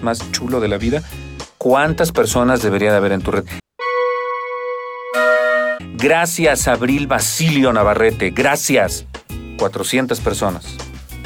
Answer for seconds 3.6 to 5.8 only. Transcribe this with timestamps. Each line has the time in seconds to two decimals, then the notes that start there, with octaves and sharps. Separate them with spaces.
3.79 B4 B5 C#6
5.14 B3 D#5 F6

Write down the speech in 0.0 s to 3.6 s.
más chulo de la vida, ¿cuántas personas debería de haber en tu red?